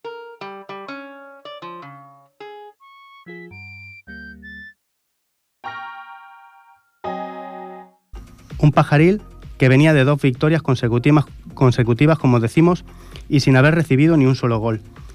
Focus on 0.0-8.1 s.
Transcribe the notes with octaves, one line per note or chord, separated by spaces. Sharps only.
A#4
G3
G3
C#4
D5
F3
C#3
G#4
C#6
F3 F4 G#4 B6
G2 D7
D2 G3 A#3 G6
A6
G5 A#5 C#6 F6 A#6
F#3 C4 D#5 G#5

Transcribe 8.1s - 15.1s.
Un Pajaril que venía de dos victorias consecutivas, consecutivas, como decimos, y sin haber recibido ni un solo gol.